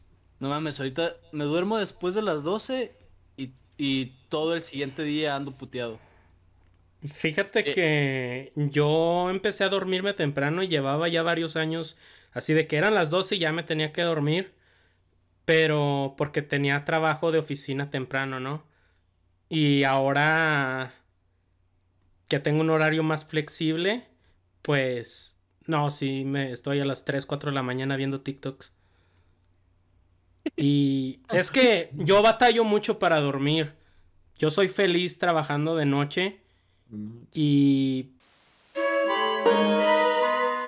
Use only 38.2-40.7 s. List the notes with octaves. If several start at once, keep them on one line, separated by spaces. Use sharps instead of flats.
E4 C#5
A3 G4 B5 C6
G#3 D#4 A#4 C#5
B4 D#5 A#5 B5
B3 C6